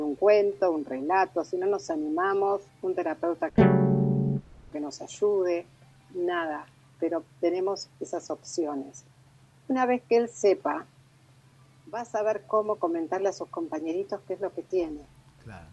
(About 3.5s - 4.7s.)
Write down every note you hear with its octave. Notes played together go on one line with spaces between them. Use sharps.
C#3 F#3 G3 A3